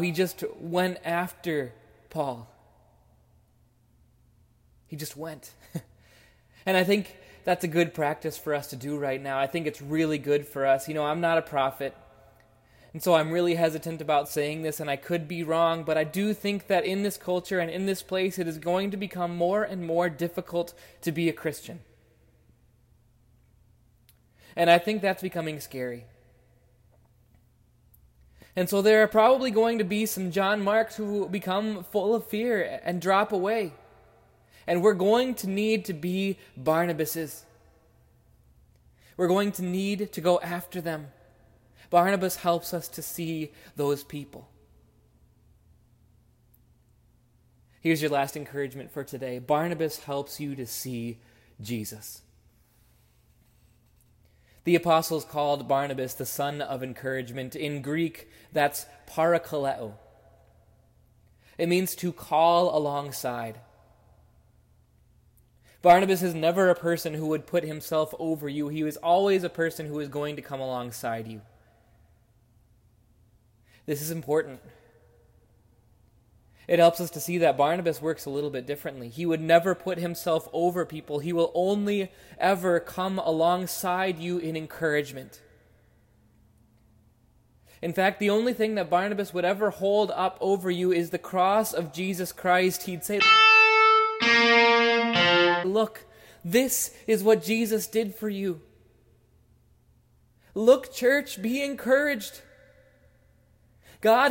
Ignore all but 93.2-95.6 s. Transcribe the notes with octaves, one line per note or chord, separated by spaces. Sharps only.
A4
A#3
F3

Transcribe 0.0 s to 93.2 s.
he just went after Paul. He just went. and I think that's a good practice for us to do right now. I think it's really good for us. You know, I'm not a prophet. And so I'm really hesitant about saying this, and I could be wrong, but I do think that in this culture and in this place, it is going to become more and more difficult to be a Christian. And I think that's becoming scary. And so there are probably going to be some John Marks who become full of fear and drop away. And we're going to need to be Barnabases. We're going to need to go after them. Barnabas helps us to see those people. Here's your last encouragement for today Barnabas helps you to see Jesus. The apostles called Barnabas the son of encouragement. In Greek, that's parakaleo. It means to call alongside. Barnabas is never a person who would put himself over you. He was always a person who is going to come alongside you. This is important. It helps us to see that Barnabas works a little bit differently. He would never put himself over people, he will only ever come alongside you in encouragement. In fact, the only thing that Barnabas would ever hold up over you is the cross of Jesus Christ. He'd say,